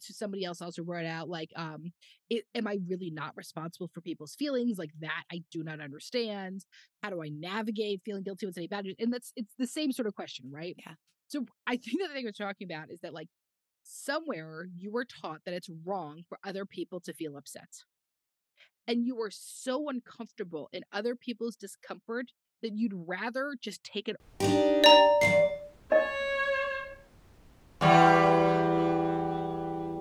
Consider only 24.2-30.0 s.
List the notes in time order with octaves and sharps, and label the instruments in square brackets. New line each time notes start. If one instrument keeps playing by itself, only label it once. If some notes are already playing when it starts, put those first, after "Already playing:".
[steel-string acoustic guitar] D4 D#4 G4
[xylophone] D5 A#5
[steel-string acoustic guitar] E2 C#3 D5 [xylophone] C7
[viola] C#5 [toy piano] D#5
[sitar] E2 G3